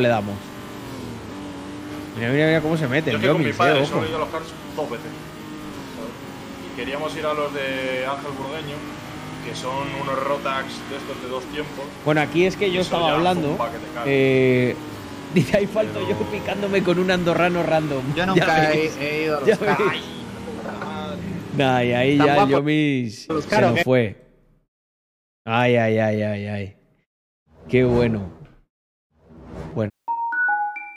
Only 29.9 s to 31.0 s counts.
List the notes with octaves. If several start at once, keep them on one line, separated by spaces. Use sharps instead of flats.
A#5
F#6
G#5
D7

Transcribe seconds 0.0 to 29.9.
le damos. Mira, mira, mira cómo se mete Yo es que con mi padre solo he ido a los cars dos veces. ¿sabes? Y queríamos ir a los de Ángel Burgueño, que son unos Rotax de estos de dos tiempos. Bueno, aquí es que yo estaba hablando. eh, dice, ahí falto Pero- yo picándome con un andorrano random. Yo Ya nunca he, he ido a los Ya cars. veis. Nah, y ahí Tan ya. Yomis Los se nos ¿eh? fue. Ay, ay, ay, ay, ay. Qué bueno. Pues